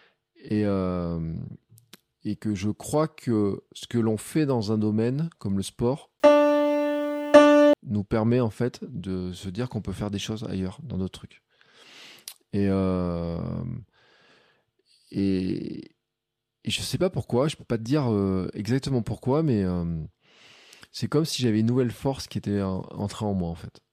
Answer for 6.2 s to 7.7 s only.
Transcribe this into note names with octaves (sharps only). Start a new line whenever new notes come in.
D4 D5
D4 D5